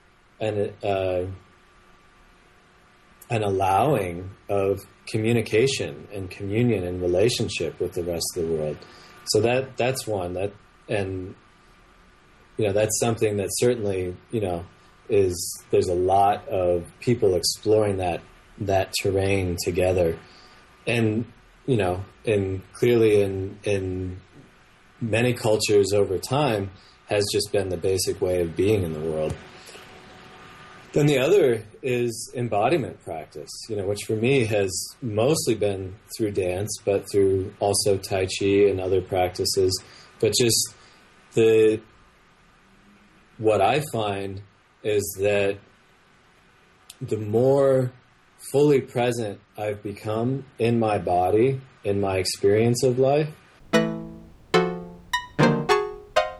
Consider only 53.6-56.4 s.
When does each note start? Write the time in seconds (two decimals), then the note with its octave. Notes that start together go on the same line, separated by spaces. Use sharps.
53.73 E3 A3 B4 F#6 A#6
54.54 F3 F#4 A4 C6
55.13 B5 A#6
55.39 D3 D#3 F3 F#3 A#3 C5
55.69 F#4 G#4 A5 C#6
56.16 C5 D#5 F5 F#5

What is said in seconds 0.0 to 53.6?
an uh, an allowing of communication and communion and relationship with the rest of the world. So that that's one that and you know that's something that certainly you know is there's a lot of people exploring that that terrain together and you know and clearly in in many cultures over time has just been the basic way of being in the world then the other is embodiment practice, you know, which for me has mostly been through dance, but through also Tai Chi and other practices. But just the what I find is that the more fully present I've become in my body, in my experience of life,